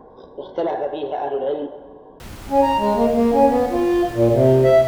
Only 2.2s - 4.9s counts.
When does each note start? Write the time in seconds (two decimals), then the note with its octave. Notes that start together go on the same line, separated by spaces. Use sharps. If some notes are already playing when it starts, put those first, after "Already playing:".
2.50 C#4
2.63 A#5
2.78 G#3
2.95 A#3
3.13 A#3
3.33 C#4
3.48 B3
3.71 F4
4.11 A#2
4.31 C3
4.64 E5